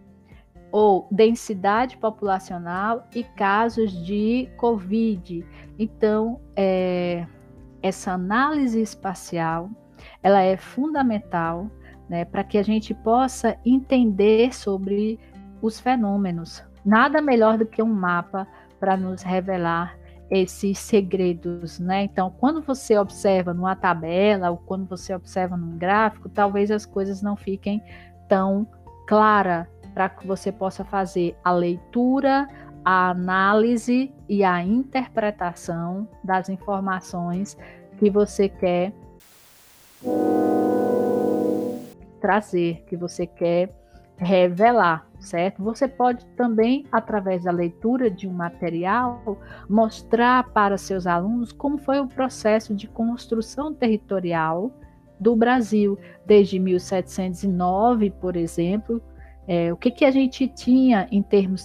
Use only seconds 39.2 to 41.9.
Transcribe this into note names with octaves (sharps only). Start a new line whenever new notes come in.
G#1 D#2 A#2 G#3 B3